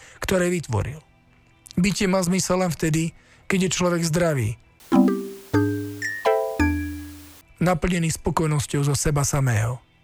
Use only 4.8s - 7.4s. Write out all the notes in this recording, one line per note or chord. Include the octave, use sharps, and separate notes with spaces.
G3 B3 C4 E4
G4
G#2 D4 G#4 G6
A6 A#6
A4 C5 E5 G5 B5
E2 D4 G#6 D7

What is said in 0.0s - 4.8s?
ktoré vytvoril. Bytie má zmysel len vtedy, keď je človek zdravý,